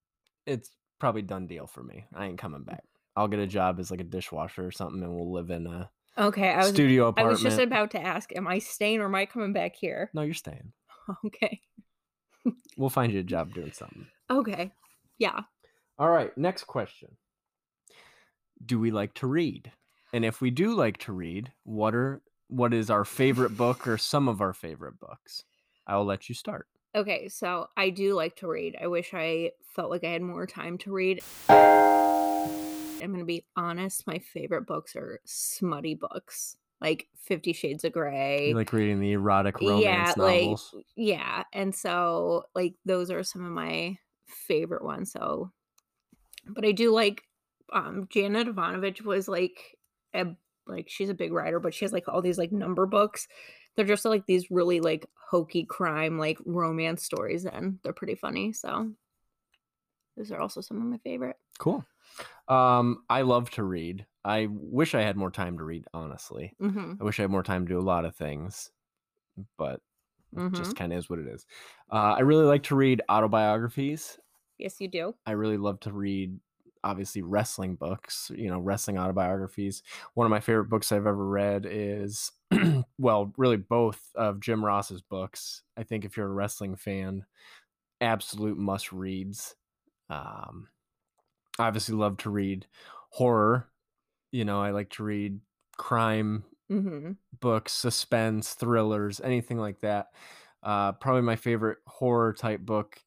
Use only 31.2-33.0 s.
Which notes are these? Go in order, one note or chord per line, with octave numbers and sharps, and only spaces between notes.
D#4 G#4 C5 F5 G5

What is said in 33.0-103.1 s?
I'm going to be honest, my favorite books are smutty books, like 50 Shades of Grey. You like reading the erotic romance yeah, like novels? yeah, and so like those are some of my favorite ones. So, but I do like um Janet Evanovich was like a like she's a big writer, but she has like all these like number books. They're just like these really like hokey crime like romance stories, and they're pretty funny. So those are also some of my favorite. Cool. Um, I love to read. I wish I had more time to read, honestly. hmm I wish I had more time to do a lot of things, but it just kind of is what it is. Uh, I really like to read autobiographies. Yes, you do. I really love to read, obviously, wrestling books, you know, wrestling autobiographies. One of my favorite books I've ever read is, well, really both of Jim Ross's books. I think if you're a wrestling fan, absolute must reads. Um, I obviously love to read horror. You know, I like to read crime hmm books, suspense, thrillers, anything like that. Uh, probably my favorite horror type book.